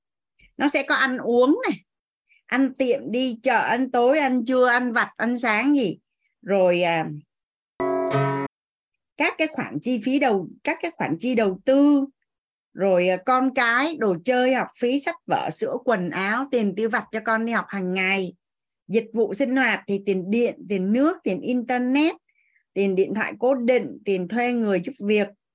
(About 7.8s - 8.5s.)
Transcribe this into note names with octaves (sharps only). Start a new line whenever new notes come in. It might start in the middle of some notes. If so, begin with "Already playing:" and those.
Already playing: C#3 F#3 E4
C#3 F#3